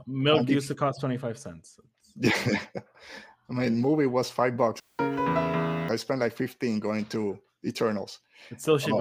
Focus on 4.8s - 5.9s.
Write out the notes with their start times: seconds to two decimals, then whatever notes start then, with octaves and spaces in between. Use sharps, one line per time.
4.99 C#3 A#4
5.17 B4
5.26 E2
5.36 E5
5.54 E2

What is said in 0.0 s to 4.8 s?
milk And the- used to cost 25 cents. I mean, movie was five bucks.